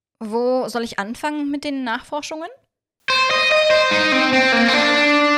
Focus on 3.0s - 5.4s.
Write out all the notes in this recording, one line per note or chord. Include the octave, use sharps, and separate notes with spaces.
C5
D#5
D#5
C5
D#4
C4
C4
A#3
C4
D4